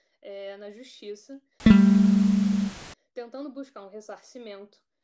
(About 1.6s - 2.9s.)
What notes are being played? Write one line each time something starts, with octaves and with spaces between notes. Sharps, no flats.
G3 A3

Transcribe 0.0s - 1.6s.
é, na justiça